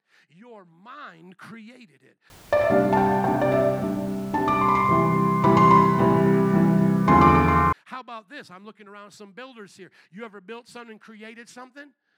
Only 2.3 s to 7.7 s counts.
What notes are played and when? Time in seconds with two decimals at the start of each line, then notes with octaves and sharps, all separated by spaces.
2.53 D5
2.61 E5
2.69 C3 G3 D4 F5
2.93 A5
2.97 G5
3.24 C3 G3 D4 G5
3.41 D5
3.52 E5
3.79 C3 G3 D4
4.33 C3 G3 D4 A5
4.48 D6
4.61 C6
4.68 B5
4.75 C6
4.89 C3 E3 G3
5.44 C3 E3 G3 B5
5.57 C6
5.71 B5
5.98 C3 E3 G3
6.53 C3 E3 G3
7.08 E2 D3 F3 C6
7.21 D6
7.35 D6
7.48 C6